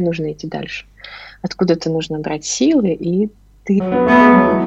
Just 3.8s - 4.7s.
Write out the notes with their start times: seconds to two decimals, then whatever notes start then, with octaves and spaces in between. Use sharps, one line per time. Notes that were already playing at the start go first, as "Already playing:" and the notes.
Already playing: F#3
3.92 B3
4.06 A3 B3
4.20 G#3
4.33 F#3
4.47 E3